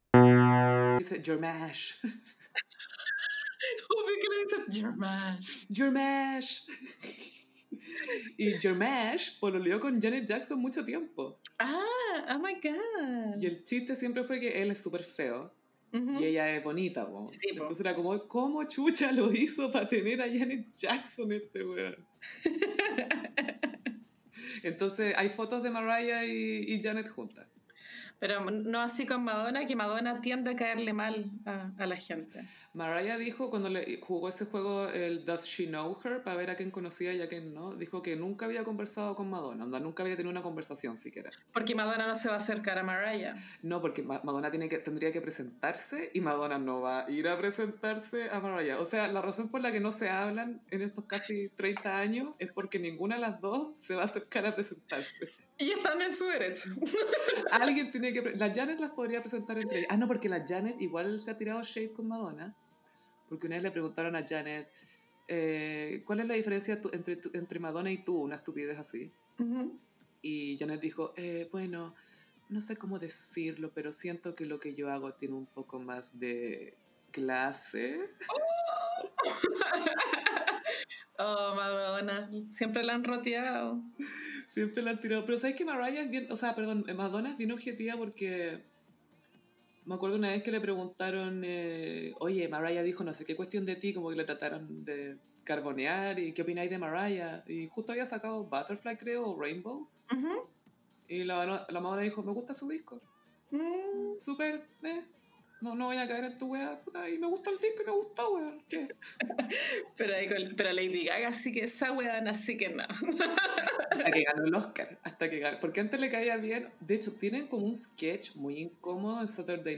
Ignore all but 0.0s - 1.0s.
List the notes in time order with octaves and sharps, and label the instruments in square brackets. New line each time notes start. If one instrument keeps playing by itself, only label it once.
[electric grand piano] B2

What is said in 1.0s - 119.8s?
dice Jermash. Obvio que le dice Jermash. Jermash. y Jermash pololeó con Janet Jackson mucho tiempo. Ah, oh my God. Y el chiste siempre fue que él es súper feo y ella es bonita, po. Sí, po. Entonces era como, ¿cómo chucha lo hizo para tener a Janet Jackson este weón? Entonces hay fotos de Mariah y, y Janet juntas. Pero no así con Madonna, que Madonna tiende a caerle mal a, a la gente. Mariah dijo cuando le jugó ese juego, el Does She Know Her, para ver a quién conocía y a quién no, dijo que nunca había conversado con Madonna, onda, nunca había tenido una conversación siquiera. Porque Madonna no se va a acercar a Mariah. No, porque Ma- Madonna tiene que, tendría que presentarse y Madonna no va a ir a presentarse a Mariah. O sea, la razón por la que no se hablan en estos casi 30 años es porque ninguna de las dos se va a acercar a presentarse. Y están en su derecho. Alguien tiene que... La Janet las podría presentar entre ellas. Ah, no, porque la Janet igual se ha tirado shade con Madonna. Porque una vez le preguntaron a Janet, eh, ¿cuál es la diferencia tu- entre, tu- entre Madonna y tú? Una estupidez así. Ujú. Y Janet dijo, eh, bueno, no sé cómo decirlo, pero siento que lo que yo hago tiene un poco más de clase. Oh, Madonna. Siempre la han roteado. Siempre la han tirado. Pero ¿sabes que Mariah es bien, o sea, perdón, Madonna es bien objetiva porque me acuerdo una vez que le preguntaron, eh, oye, Mariah dijo no sé qué cuestión de ti, como que le trataron de carbonear y qué opináis de Mariah. Y justo había sacado Butterfly, creo, o Rainbow. Y la, la Madonna dijo, me gusta su disco. Mm. Súper, eh. No, no voy a caer en tu wea, puta. Y me gusta el disco y me gustó, weón. ¿Qué? Pero, ahí con- pero Lady Gaga sí que esa weón, así que no. Hasta que ganó el Oscar. Hasta que ganó. Porque antes le caía bien. De hecho, tienen como un sketch muy incómodo en Saturday